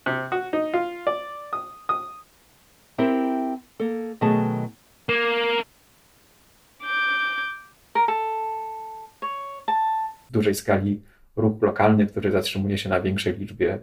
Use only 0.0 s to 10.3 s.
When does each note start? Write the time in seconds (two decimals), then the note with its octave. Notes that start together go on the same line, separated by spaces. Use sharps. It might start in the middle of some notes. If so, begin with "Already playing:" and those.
0.06 C3
0.32 F#4
0.53 D#4
0.74 F4
1.07 D5
1.53 D#6
1.89 D#6
2.98 C4 E4 G4 A#4 C5 E5
3.80 A#3 A4
4.21 B2 D#3 F#3 A3 G#4 A5
5.09 A#3
6.84 D6 G6
7.95 A#4
8.08 A4
9.22 C#5
9.68 A5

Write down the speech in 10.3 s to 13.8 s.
dużej skali ruch lokalny, który zatrzymuje się na większej liczbie